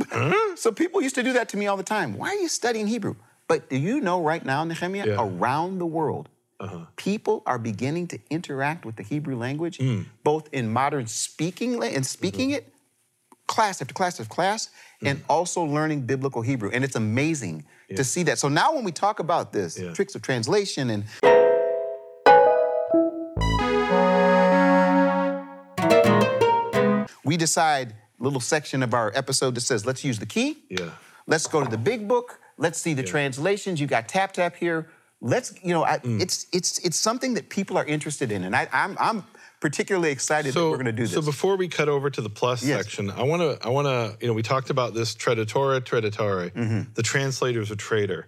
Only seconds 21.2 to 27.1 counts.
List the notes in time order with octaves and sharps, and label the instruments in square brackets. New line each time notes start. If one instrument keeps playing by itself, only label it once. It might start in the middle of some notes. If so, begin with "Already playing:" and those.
[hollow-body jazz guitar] G#4 B4 C5 E5 A5 A#5
[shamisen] B4 G#5 [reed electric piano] C#5
[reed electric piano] D#5 E5
E4 E5
[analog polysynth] A1 B5
B3 G#4
[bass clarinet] F#3
[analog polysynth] C#4
[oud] E3 F#3
A#3 D5 E5
A#2 D#3 G#3
C5
A#4
C3 G#3 B3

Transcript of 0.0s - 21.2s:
Uh-huh. so people used to do that to me all the time. Why are you studying Hebrew? But do you know right now, Nehemiah, Yeah. around the world, uh-huh. people are beginning to interact with the Hebrew language, mm. both in modern speaking and speaking mm-hmm. it, class after class after class, and also learning biblical Hebrew. And it's amazing to see that. So now when we talk about this, Yeah. tricks of translation, and